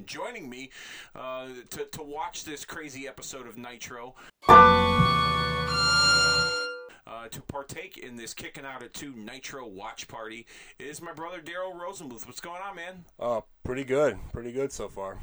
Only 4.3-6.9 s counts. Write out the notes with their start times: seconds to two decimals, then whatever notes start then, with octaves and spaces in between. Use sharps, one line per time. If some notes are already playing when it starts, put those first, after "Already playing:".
4.49 F1 F#3 A#3 B4 A5 C#6 D6
4.98 D#2 C3 E3
5.72 F6